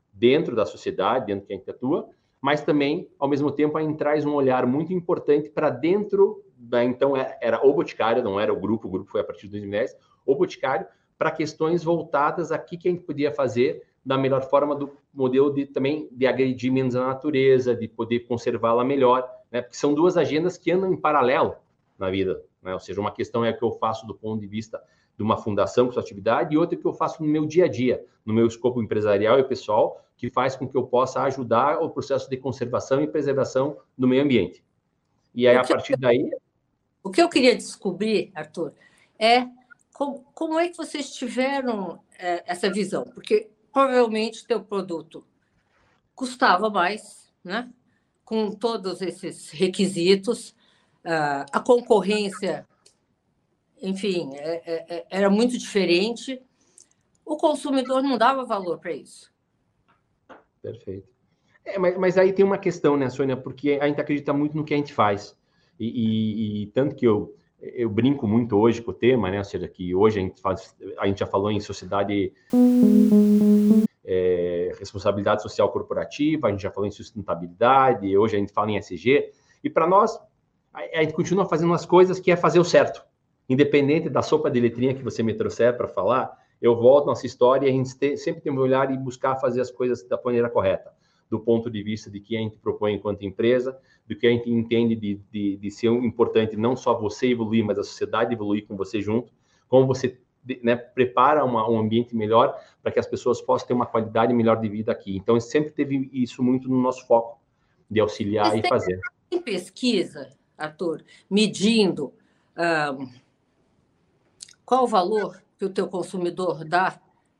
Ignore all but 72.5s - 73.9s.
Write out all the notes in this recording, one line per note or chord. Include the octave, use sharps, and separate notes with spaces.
B3
G#3
G#3
G#3
A3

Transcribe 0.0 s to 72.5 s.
dentro da sociedade, dentro que a gente atua, mas também, ao mesmo tempo, a gente traz um olhar muito importante para dentro da, então, é, era o Boticário, não era o grupo, o grupo foi a partir de 2010, o Boticário, para questões voltadas aqui que a gente podia fazer da melhor forma do modelo de também de agredir menos a natureza, de poder conservá-la melhor, né? Porque são duas agendas que andam em paralelo na vida, né? Ou seja, uma questão é o que eu faço do ponto de vista de uma fundação com sua atividade e outra que eu faço no meu dia a dia, no meu escopo empresarial e pessoal, que faz com que eu possa ajudar o processo de conservação e preservação do meio ambiente. E aí, a partir daí. O que eu queria descobrir, Arthur, é como, como é que vocês tiveram é, essa visão? Porque provavelmente teu produto custava mais, né? Com todos esses requisitos, uh, a concorrência enfim, é, é, é, era muito diferente. O consumidor não dava valor para isso. Perfeito. É, mas, mas, aí tem uma questão, né, Sônia? Porque a gente acredita muito no que a gente faz. E, e, e, tanto que eu, eu brinco muito hoje com o tema, né? Ou seja, que hoje a gente, faz, a gente já falou em sociedade,